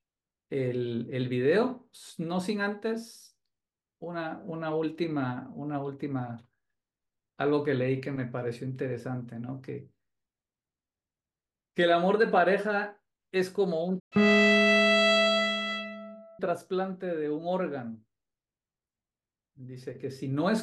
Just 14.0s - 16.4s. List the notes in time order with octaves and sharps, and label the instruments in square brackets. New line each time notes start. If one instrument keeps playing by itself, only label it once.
[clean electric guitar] G#3 [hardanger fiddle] E5